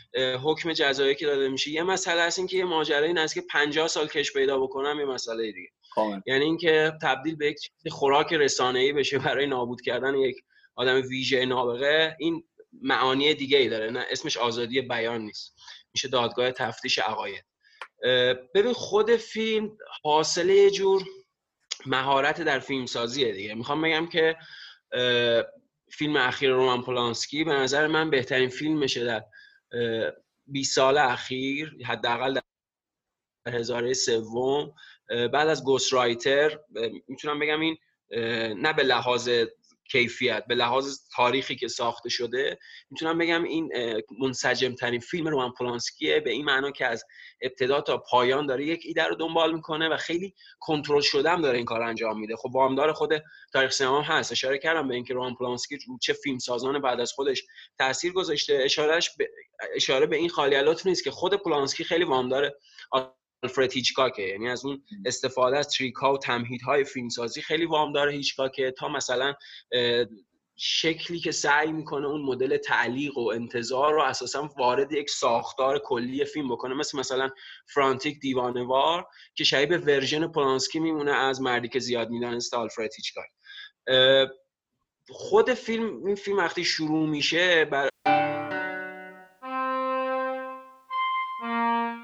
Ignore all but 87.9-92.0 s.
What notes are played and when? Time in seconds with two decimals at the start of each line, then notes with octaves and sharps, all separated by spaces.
88.06 A2 D3 A4 D5 F#5 G5
88.51 F#3
89.44 C4
90.91 C6
91.42 A#3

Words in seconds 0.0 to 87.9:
حکم جزایی که داده میشه. یه مسئله است اینکه یه ماجرای نزدیک 50 سال کش پیدا بکنم یه مسئله دیگه. کامل. یعنی اینکه تبدیل به یک خوراک رسانه‌ای بشه برای نابود کردن یک آدم ویژه نابغه این معانی دیگه ای داره. نه اسمش آزادی بیان نیست. میشه دادگاه تفتیش عقاید. ببین خود فیلم حاصله یه جور مهارت در فیلم سازیه دیگه. می‌خوام بگم که فیلم اخیر رومن پولانسکی به نظر من بهترین فیلمشه در اه، 20 سال اخیر حداقل در هزاره سوم. بعد از گوست رایتر می‌تونم بگم این نه به لحاظ کیفیت به لحاظ تاریخی که ساخته شده می‌تونم بگم این منسجم ترین فیلم رومن پولانسکیه. به این معنا که از ابتدا تا پایان داره یک ایده رو دنبال می‌کنه و خیلی کنترل شده هم داره این کار انجام میده. خب وامدار خود تاریخ سینما هست. اشاره کردم به اینکه رومن پولانسکی رو چه فیلم سازان بعد از خودش تاثیر گذاشته. اشارهش اشاره به این خالی از لطف نیست که خود پولانسکی خیلی وامدار آلفرد هیچکاکه. یعنی از اون استفاده از trick ها و تمهید های فیلمسازی خیلی وامدار هیچکاکه تا مثلا شکلی که سعی می‌کنه اون مدل تعلیق و انتظار رو اساسا وارد یک ساختار کلی فیلم بکنه. مثل مثلا Frantic دیوانه‌وار که شبیه version پولانسکی میمونه از مردی که زیاد می‌دانست آلفرد هیچکاک. خود فیلم این فیلم وقتی شروع میشه